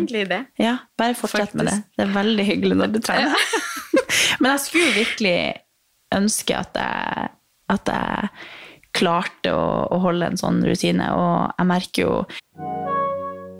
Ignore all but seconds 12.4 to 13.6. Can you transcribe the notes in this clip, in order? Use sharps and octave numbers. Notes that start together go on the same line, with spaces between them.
F#2 D#3 G#3 F#5
C#5
F#2 F#3 C#5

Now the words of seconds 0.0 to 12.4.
egentlig det. Ja, bare fortsett med det. Det er veldig hyggelig når du trener. Men jeg skulle virkelig ønske at jeg, at jeg klarte å, å holde en sånn rutine, og jeg merker jo